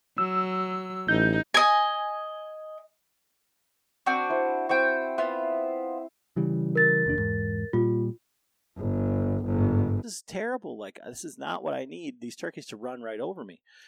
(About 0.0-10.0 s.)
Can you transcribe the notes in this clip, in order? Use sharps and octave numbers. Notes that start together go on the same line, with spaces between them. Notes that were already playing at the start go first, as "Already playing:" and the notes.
F#3 E6
A1 D#4 G6
D#5 G#5
C4 D4 F#4
E4 C5
C4 E4 F#4 C5 G5
B3 F4 E5
C#3 E3 G3
A#4 A6
F1 D#2 D4
E2 G#2
A#2 G3 F4
G1
G1 G#2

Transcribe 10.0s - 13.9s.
is terrible. Like uh, this is not what I need. These turkeys to run right over me."